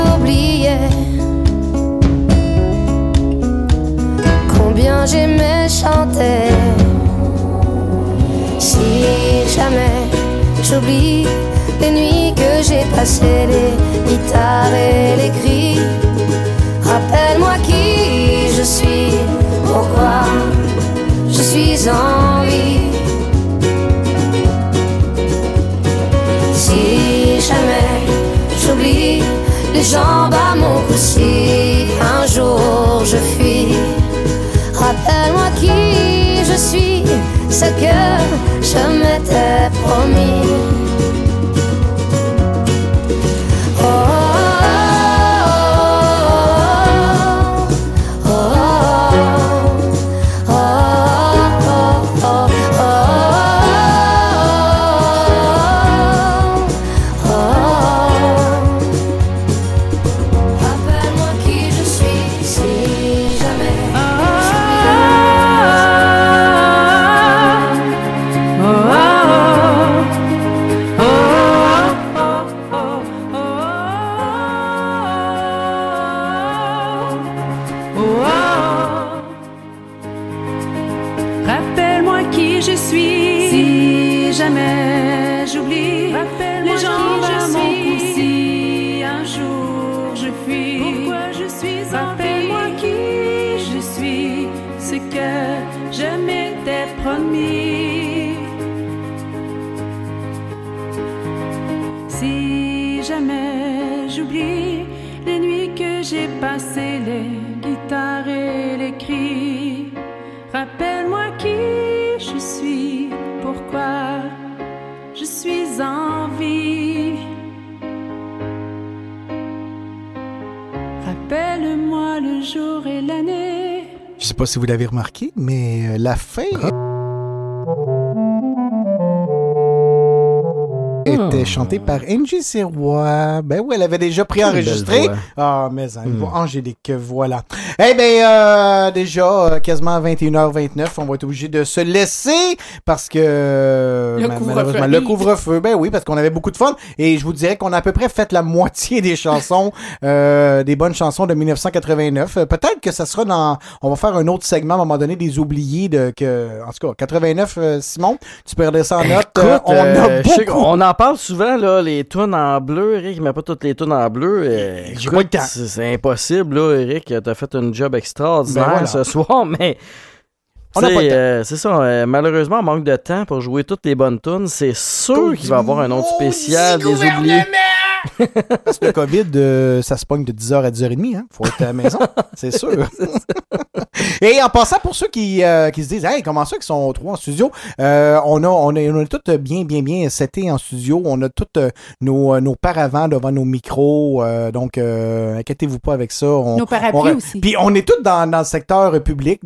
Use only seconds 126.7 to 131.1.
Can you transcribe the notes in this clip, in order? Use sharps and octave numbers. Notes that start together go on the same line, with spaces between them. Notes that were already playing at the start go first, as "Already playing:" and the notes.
Already playing: B2
E3
D3
C3
A3
C4
B3
A3
G3
F3
D3
D3
E3
D3
C3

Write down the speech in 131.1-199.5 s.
était chantée par Angie Sirois. Ben oui, elle avait déjà préenregistré. Ah, mais une Hmm. voix angélique, voilà. Eh bien, euh, déjà, euh, quasiment 21h29, on va être obligé de se laisser parce que euh, Le malheureusement, le couvre-feu, ben oui, parce qu'on avait beaucoup de fun. Et je vous dirais qu'on a à peu près fait la moitié des chansons, euh, des bonnes chansons de 1989. Euh, Peut-être que ça sera dans... On va faire un autre segment à un moment donné des oubliés de... que En tout cas, 89, euh, Simon, tu peux redescendre en note. Écoute, on a euh, beaucoup... qu'on en parle souvent, là, les tunes en bleu. Eric, met pas toutes les tunes en bleu. Euh, J'ai écoute, c'est impossible, là, Eric. T'as fait un job extraordinaire Ben voilà. ce soir, mais. Euh, c'est ça, euh, malheureusement, on manque de temps pour jouer toutes les bonnes tunes. C'est sûr qu'il va y avoir un autre spécial des oubliés. Parce que le COVID, euh, ça se pogne de 10h à 10h30. Hein? Faut être à la maison, c'est sûr. Et en passant, pour ceux qui, euh, qui se disent, hey, comment ça qu'ils sont trois en studio, euh, on, a, on, a, on a tout bien, bien, bien seté en studio. On a tous euh, nos, nos paravents devant nos micros. euh, donc, euh, inquiétez-vous pas avec ça. On, Nos parapluies on- aussi. Puis on est tous dans, dans le secteur public.